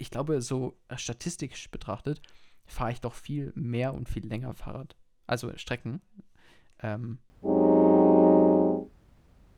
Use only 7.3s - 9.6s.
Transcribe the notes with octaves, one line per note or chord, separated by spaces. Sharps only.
F#2 F#3 G#3 C4 D#4 G4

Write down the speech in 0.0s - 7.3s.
ich glaube, so äh, statistisch betrachtet, fahre ich doch viel mehr und viel länger Fahrrad. Also Strecken. Ähm,